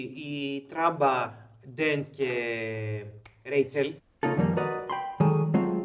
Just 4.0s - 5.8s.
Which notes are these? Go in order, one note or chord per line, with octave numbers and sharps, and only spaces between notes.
C#3 A#3 D#4 F4 A4
F#2 D#3 F3 G3 A3 A#3
F#4 A#4 B4 D5 D#5 F#5
G5 B5 C6
D#3 F#3 G#3 G#4 A4
F#3 G#3 A3 C4 F4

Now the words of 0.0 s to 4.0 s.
η Τράμπα, Dent και Rachel.